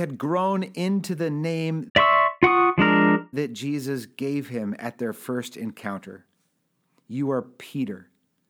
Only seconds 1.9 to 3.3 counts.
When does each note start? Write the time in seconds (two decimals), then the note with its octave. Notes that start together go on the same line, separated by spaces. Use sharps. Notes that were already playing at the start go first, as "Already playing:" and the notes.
1.96 D5 E5 C6 C#6 E6
2.43 F4 F#5 C#6 D#6
2.78 F3 G#3 D4 A#4